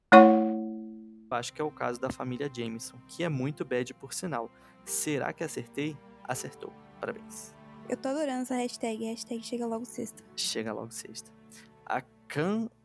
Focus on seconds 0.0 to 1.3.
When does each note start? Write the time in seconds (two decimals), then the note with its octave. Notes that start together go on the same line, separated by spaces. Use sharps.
0.12 A3 E4 C#5 F#5 C#6